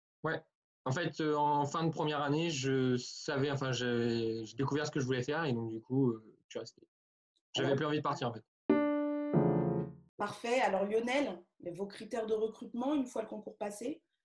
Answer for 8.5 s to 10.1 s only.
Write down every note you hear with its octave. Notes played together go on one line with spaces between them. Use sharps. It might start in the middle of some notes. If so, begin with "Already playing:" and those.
D4
E2 C#3 F3 A3